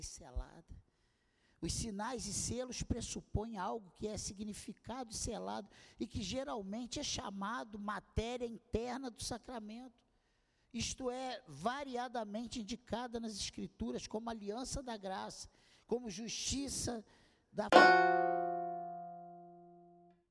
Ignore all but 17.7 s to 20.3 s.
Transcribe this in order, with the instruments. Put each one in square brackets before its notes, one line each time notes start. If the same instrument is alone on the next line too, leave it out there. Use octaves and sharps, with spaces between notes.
[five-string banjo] F3 F#4